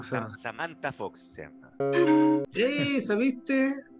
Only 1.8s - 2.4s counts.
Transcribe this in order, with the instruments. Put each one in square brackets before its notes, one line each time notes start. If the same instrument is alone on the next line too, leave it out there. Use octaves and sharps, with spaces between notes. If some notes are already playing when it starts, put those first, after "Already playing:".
Already playing: [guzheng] C#3
[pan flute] F4
D#4